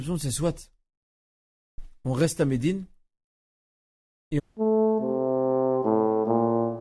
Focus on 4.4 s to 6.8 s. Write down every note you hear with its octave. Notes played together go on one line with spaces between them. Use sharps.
A3
C3
A2
A#2